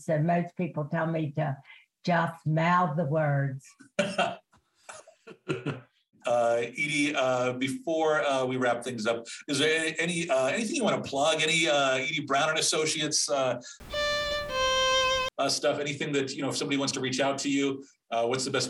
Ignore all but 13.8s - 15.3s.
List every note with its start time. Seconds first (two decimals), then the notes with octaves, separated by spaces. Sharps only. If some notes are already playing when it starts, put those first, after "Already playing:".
13.92 D5
14.52 C5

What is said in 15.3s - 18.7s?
stuff? Anything that you know, if somebody wants to reach out to you, what's the best